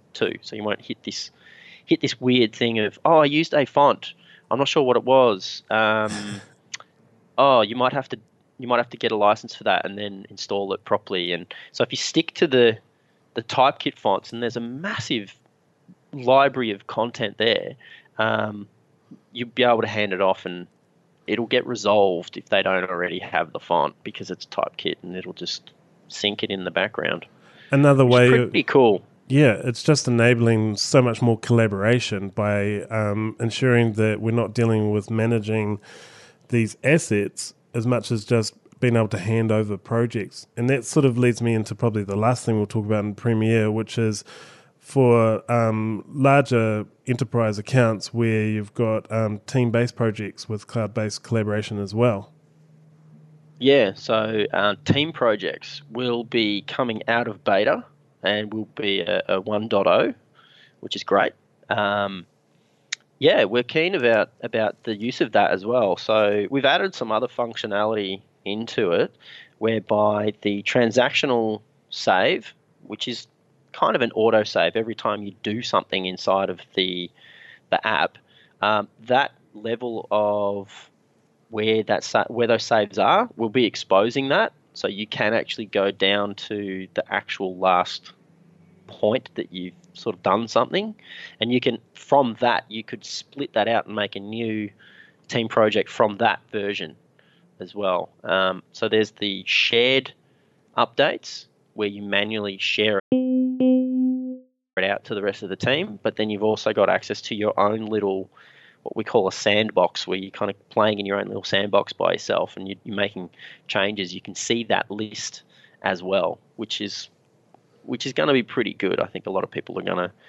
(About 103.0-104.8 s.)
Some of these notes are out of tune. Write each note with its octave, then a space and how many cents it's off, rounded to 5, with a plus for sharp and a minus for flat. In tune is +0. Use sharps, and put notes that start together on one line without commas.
C4 -35
C4 -35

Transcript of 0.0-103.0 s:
too. So you won't hit this hit this weird thing of, oh, I used a font. I'm not sure what it was. Um, oh, you might have to you might have to get a license for that and then install it properly. And so if you stick to the the typekit fonts, and there's a massive library of content there, um, you'll be able to hand it off and it'll get resolved if they don't already have the font because it's typekit and it'll just sync it in the background. Another way, pretty cool. yeah, it's just enabling so much more collaboration by um, ensuring that we're not dealing with managing these assets as much as just being able to hand over projects. And that sort of leads me into probably the last thing we'll talk about in Premiere, which is for um, larger enterprise accounts where you've got um, team based projects with cloud based collaboration as well. Yeah, so uh, team projects will be coming out of beta and will be a, a 1.0, which is great. Um, yeah, we're keen about about the use of that as well. So we've added some other functionality into it, whereby the transactional save, which is kind of an auto save every time you do something inside of the the app, um, that level of where that sa- where those saves are, we'll be exposing that, so you can actually go down to the actual last point that you've sort of done something, and you can from that you could split that out and make a new team project from that version as well. Um, so there's the shared updates where you manually share